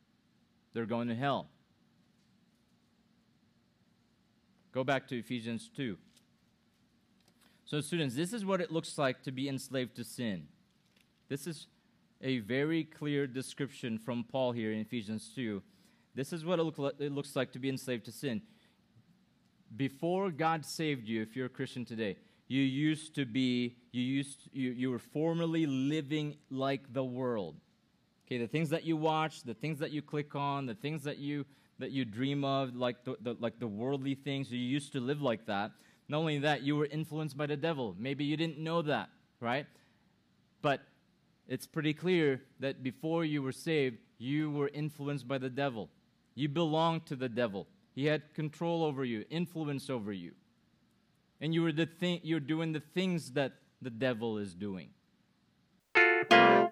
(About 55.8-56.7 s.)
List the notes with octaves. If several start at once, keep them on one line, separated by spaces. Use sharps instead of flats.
F4 F#4 A4
C3 G3 A3 A#3 F4 B4 G#5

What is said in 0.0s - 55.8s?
they're going to hell. Go back to Ephesians 2. So, students, this is what it looks like to be enslaved to sin. This is a very clear description from Paul here in Ephesians 2 this is what it, looks like to be enslaved to sin. Before God saved you, if you're a Christian today, you used to be, you, used, you, you were formerly living like the world. Okay, the things that you watch, the things that you click on, the things that you, that you dream of, like the, the, like the worldly things, you used to live like that. Not only that, you were influenced by the devil. Maybe you didn't know that, right? But it's pretty clear that before you were saved, you were influenced by the devil. You belonged to the devil. He had control over you, influence over you. And you were the thing, you're doing the things that the devil is doing.